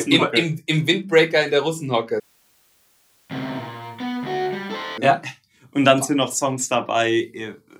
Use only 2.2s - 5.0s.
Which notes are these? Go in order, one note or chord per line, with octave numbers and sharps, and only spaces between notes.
D2 C3
A#2
B3
D2 F#4
G3
A4 C5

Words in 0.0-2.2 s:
Im, im, Im Windbreaker in der Russenhocke.